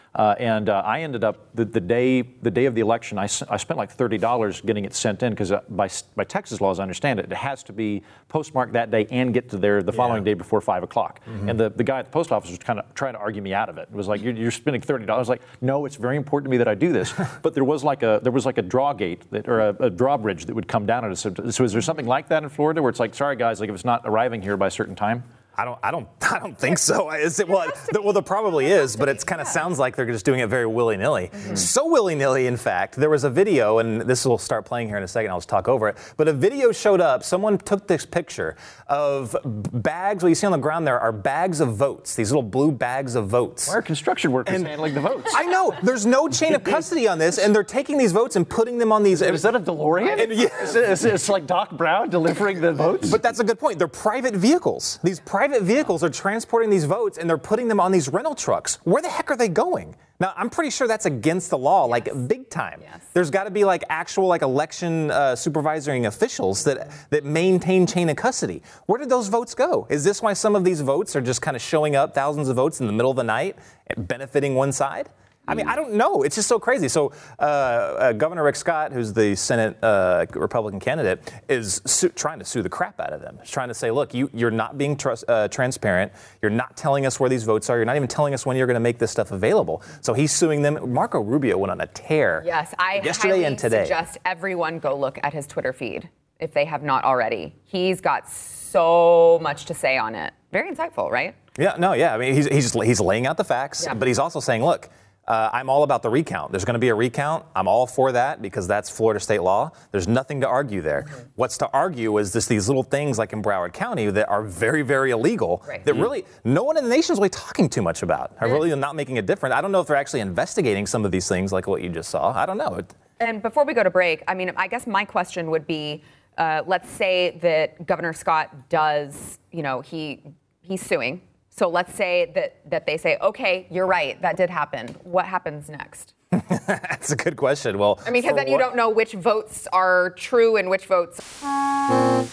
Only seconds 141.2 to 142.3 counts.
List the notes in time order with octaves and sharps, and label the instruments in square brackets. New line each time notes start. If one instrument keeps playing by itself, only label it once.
[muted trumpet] C#4
[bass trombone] A#2 [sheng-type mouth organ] C4